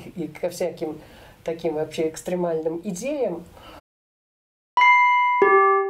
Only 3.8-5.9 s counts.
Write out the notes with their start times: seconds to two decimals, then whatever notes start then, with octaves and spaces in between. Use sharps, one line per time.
4.77 B5 C7
5.42 G4